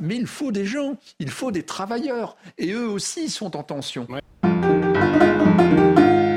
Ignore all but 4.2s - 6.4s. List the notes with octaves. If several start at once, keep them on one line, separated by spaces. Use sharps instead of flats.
F2 F4
G4
D#3
G4
G1
F4
D#4
G#3 F4
D#4
F2
F4
D#3
G4
G#2 F4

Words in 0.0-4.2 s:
Mais il faut des gens, il faut des travailleurs, et eux aussi sont en tension.